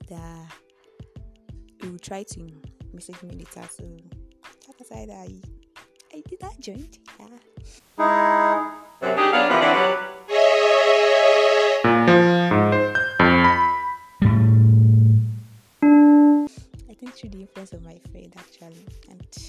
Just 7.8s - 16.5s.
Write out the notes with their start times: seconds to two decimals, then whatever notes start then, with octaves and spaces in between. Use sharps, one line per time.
7.99 G#3 D#4 E4 G#4
9.02 F#2 C3 F#3
9.17 D4 D#4 G4 G#4
9.33 F#3 B3 D4 F5
9.50 C3 E3 F3 G3 A#3 B3
9.61 D3 E3 C4 E4 C#5 D5
9.74 F#3 G3 B4
10.26 G#4 C#5 D#5 E5
11.84 A#2
12.07 F3
12.51 G#2
12.72 C5
12.95 G6
13.20 F2
13.44 B5
14.22 A2 G3
15.82 D4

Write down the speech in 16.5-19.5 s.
I think through the influence of my friend actually, and